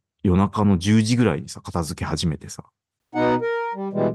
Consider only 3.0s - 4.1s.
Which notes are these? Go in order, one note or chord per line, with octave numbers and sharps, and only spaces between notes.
B2 B3 D#4 F#5
A#4
G3
B2 E3 G3 G#3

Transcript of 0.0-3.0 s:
夜中の10時ぐらいにさ、片付け始めてさ、